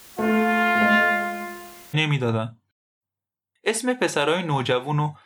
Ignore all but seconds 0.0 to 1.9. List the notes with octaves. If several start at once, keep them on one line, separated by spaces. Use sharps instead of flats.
A3 F4
A3
G#3